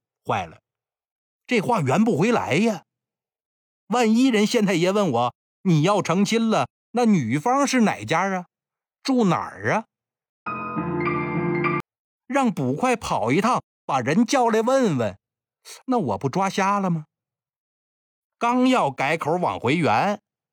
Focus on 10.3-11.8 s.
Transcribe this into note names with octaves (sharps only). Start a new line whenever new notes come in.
F1 D#6 D#7
F2 D3 F3
C7
F1 D6 D7
F2 D3 F3
C7
D6 D7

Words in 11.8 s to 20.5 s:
让捕快跑一趟，把人叫来问问，那我不抓瞎了吗？刚要改口往回圆，